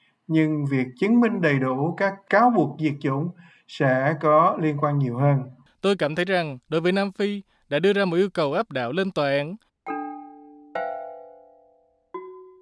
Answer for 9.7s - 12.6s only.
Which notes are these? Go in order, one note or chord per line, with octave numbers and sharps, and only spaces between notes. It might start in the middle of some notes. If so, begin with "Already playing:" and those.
D4 A4 G5
B4 C5 E5 F5 G5 G#5
F#4